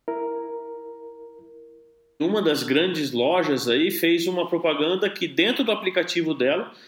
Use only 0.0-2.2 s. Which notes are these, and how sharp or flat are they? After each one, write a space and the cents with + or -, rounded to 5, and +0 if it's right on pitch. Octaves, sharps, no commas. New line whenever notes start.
E4 +5 A#4 +0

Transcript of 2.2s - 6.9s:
uma das grandes lojas aí fez uma propaganda que dentro do aplicativo dela